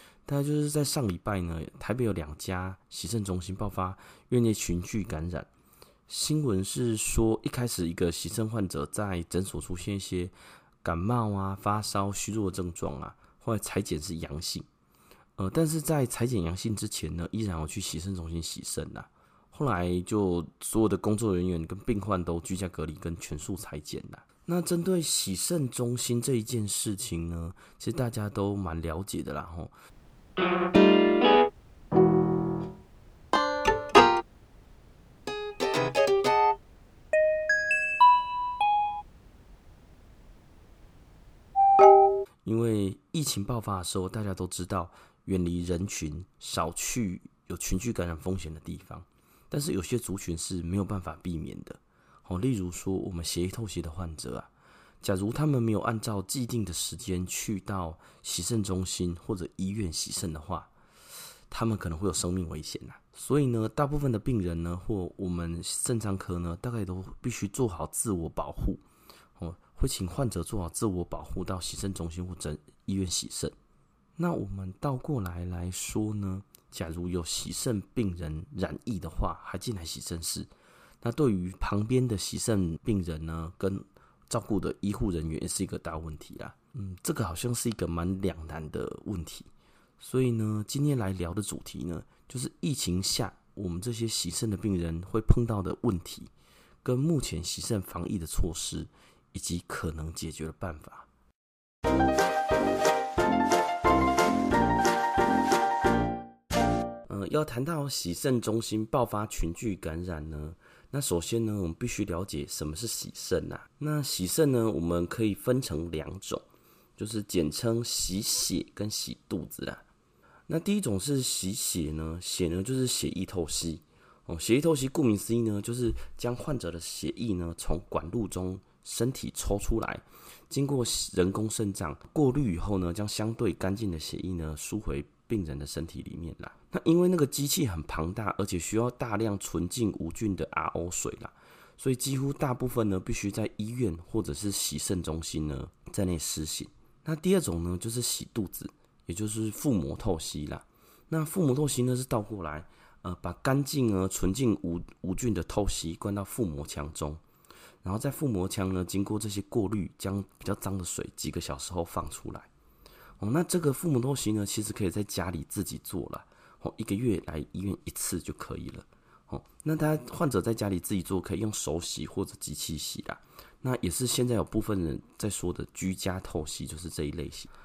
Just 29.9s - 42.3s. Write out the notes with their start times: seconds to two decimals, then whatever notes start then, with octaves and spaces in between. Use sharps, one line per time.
30.38 F3 F#3
30.75 G3 A3 D#4 F4
31.21 B3 G#4
31.92 E1 E3 F#4
33.33 D4 C5
33.65 A4 D6
33.95 A#3 B3 F4 G4 G#4 A#4
35.27 G#4
35.60 G4 A4 B4 D#5
35.74 C3 D#3 E3 B3 G#4 B4
35.95 G#4 C#5 D#5 G#5
36.07 G4
36.24 G#4 D#5 F#5 A5
37.13 D#5
37.49 G#6
37.71 E7
38.00 B5
38.61 G#5
41.56 G5
41.79 G4 D#5 G#5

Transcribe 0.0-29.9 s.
大概就是在上礼拜呢，台北有两家洗肾中心爆发院内群聚感染。新闻是说，一开始一个洗肾患者在诊所出现一些感冒啊、发烧、虚弱症状啊，后来采检是阳性。呃，但是在裁剪阳性之前呢，依然要去洗肾中心洗肾呐。后来就所有的工作人员跟病患都居家隔离跟全数采检呐。那针对洗肾中心这一件事情呢，其实大家都蛮了解的啦吼。